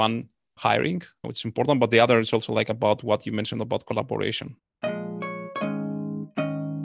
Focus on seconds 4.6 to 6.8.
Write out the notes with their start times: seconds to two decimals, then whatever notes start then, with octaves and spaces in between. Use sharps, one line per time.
4.83 A#2 F3 G#3 D#5
5.22 C#5
5.56 C#5
5.61 G#2 D#3 G#3 C#4 D#5
6.37 G#2 D#3 C#4 D#5